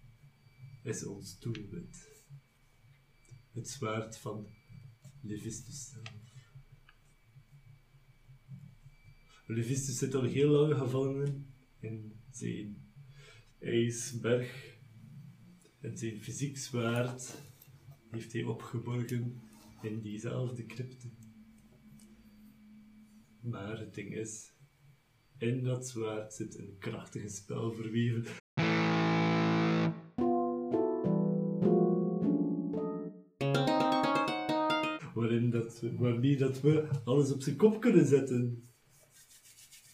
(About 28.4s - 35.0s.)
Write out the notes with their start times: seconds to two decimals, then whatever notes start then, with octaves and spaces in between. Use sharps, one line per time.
28.59 E3 A3
30.18 B3 F4
30.71 D#4 E4 F#4 A4
31.04 E3 G3 B4
31.62 F3 G#3 A#3 F4 F#4
32.21 E3 F#3 A3 C#4 D4
32.73 A4 D#5
33.41 C#3
33.54 C4
33.67 D#4
33.80 C4
33.92 C#6
34.03 C#4
34.15 C5
34.28 F#5
34.49 D#4
34.70 F5
34.83 D#5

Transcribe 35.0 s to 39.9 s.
waarin dat we, waarmee dat we alles op zijn kop kunnen zetten.